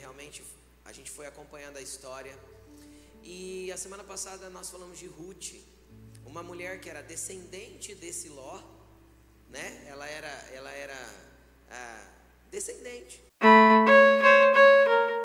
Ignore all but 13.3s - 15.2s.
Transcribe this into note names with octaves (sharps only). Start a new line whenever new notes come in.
A3 B5
C#5
C5 C#5
C#5
A#4